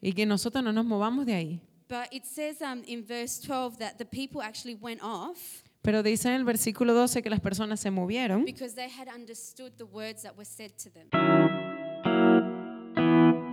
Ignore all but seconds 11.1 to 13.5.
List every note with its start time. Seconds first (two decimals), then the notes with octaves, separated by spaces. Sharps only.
11.13 D#3 F#3 C#4 E4 E5
12.05 F#3 A#3 E4
12.97 E3 B3 E4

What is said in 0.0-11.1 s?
Y que nosotros no nos movamos de ahí. But it says um, in verse 12 that the people actually went off Pero dice en el versículo 12 que las personas se movieron because they had understood the words that were said to them.